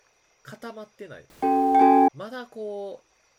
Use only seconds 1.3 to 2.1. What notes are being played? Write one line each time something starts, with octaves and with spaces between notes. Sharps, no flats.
C#4 F#4 A4 G5
G5
C#4 F#4 A4 G#5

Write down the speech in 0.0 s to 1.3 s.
固まってない。